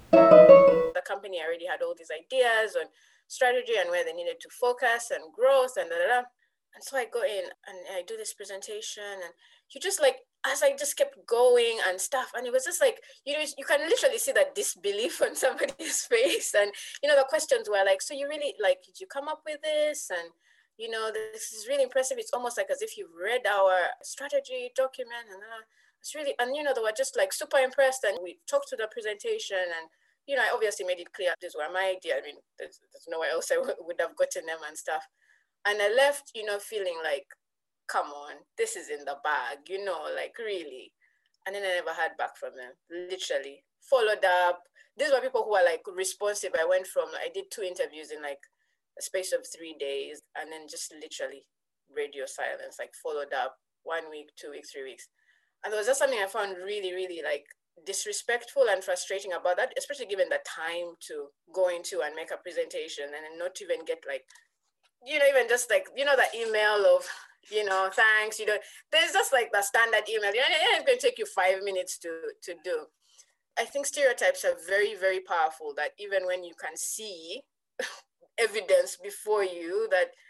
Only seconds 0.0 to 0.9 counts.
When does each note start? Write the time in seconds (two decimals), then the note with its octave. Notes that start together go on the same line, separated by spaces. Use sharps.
0.13 E4 A#4 C#5 E5
0.31 B4 D#5
0.49 C#5
0.67 B4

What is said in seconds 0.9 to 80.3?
the company. I already had all these ideas on strategy and where they needed to focus and growth and da, da, da. and so i go in and i do this presentation and you just like as I just kept going and stuff, and it was just like you know you can literally see that disbelief on somebody's face, and you know the questions were like, so you really like did you come up with this and you know this is really impressive. It's almost like as if you've read our strategy document and uh, it's really and you know they were just like super impressed, and we talked to the presentation and. You know, I obviously made it clear this were my idea. I mean, there's, there's nowhere else I w- would have gotten them and stuff. And I left, you know, feeling like come on, this is in the bag, you know, like really. And then I never heard back from them, literally. Followed up. These were people who were like responsive. I went from, I did two interviews in like a space of three days and then just literally radio silence, like followed up one week, two weeks, three weeks. And there was just something I found really, really like disrespectful and frustrating about that, especially given the time to go into and make a presentation and not even get like, you know, even just like, you know, the email of, you know, thanks, you know, there's just like the standard email. You know, it's going to take you five minutes to, to do. I think stereotypes are very, very powerful that even when you can see evidence before you that